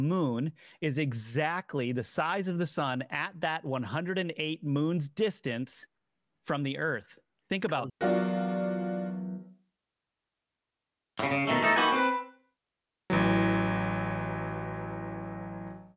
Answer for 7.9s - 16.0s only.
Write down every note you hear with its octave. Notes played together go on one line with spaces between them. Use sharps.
E2 F#3 D4 F4 F#4 A#4
A2 C#3
C#3
B2 D#3 A3
E2 A3 D#4 A4
A#3 D#4 F#4 G4 B4 G#5
C4 B4
A1 E3 F#3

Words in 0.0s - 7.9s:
moon is exactly the size of the sun at that 108 moons distance from the Earth? Think about